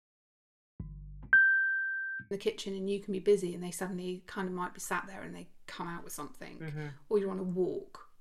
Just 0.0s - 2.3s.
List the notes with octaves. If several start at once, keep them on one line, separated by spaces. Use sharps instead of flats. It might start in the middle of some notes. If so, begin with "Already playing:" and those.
G1
G6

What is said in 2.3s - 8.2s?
the kitchen and you can be busy, and they suddenly kind of might be sat there and they come out with something, mm-hmm. or you're on a walk,